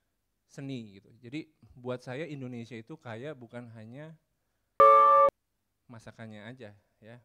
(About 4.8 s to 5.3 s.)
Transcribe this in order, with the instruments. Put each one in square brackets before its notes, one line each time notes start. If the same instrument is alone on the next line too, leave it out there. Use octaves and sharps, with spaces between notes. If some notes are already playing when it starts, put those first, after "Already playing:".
Already playing: [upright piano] A4 C#5 [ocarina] D6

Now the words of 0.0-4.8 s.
seni gitu. Jadi buat saya Indonesia itu kaya bukan hanya